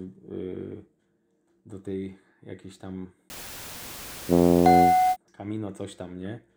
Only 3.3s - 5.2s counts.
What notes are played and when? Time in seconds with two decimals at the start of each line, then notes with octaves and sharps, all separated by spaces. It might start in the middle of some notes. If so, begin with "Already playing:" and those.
4.30 F2
4.66 F#5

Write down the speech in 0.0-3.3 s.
yy, do tej jakiejś tam